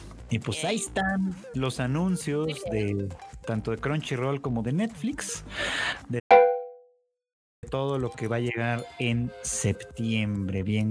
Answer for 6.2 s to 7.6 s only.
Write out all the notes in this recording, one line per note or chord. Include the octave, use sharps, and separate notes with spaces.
B4 F5 G5